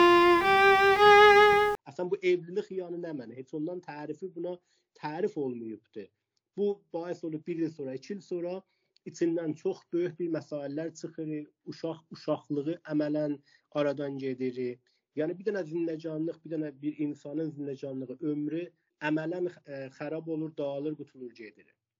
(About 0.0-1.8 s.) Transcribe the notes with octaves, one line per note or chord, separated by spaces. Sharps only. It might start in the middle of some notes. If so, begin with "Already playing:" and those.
Already playing: F4
G4
G#4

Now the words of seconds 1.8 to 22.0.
Əslən bu evlilik xıyanı nə mənə? Heç ondan tərifi buna tərif olmayıbdı. Bu bahis olub bir il sonra, iki il sonra içindən çox böyük bir məsələlər çıxır. Uşaq uşaqlığı əmələn aradan gedir. Yəni bir dənə zindəcanlıq, bir dənə bir insanın zindəcanlığı, ömrü əmələn e, xarab olur, dağılır, qutulur gedir.